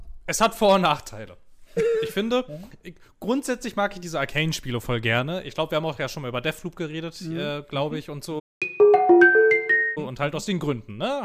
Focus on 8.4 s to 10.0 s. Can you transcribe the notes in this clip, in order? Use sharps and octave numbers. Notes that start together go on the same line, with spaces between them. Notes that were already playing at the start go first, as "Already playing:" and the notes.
D#7
G#4
F#5
F4
G6
A4
C7
A#6